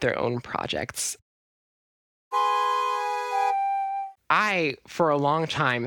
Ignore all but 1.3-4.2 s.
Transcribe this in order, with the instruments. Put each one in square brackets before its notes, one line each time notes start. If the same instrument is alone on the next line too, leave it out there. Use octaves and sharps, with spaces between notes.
[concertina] G#4 B4 G#5 [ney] C6
[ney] G5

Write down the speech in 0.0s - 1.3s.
their own projects.